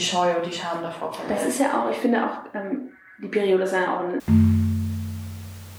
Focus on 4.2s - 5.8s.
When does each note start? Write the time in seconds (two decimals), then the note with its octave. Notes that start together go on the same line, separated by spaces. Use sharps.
4.28 F#2 D#3 A3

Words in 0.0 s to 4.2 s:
Scheu und die Scham davor verliert. Das ist ja auch, ich finde auch, ähm, die Periode ist ja auch ein